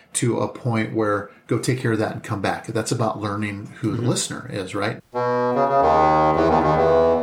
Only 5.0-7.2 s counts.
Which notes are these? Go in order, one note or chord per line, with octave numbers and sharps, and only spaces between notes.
B2
C#3
C#3
D#2 D#3
E2 E3
D#2 D#3
D#2 D#3
E2 E3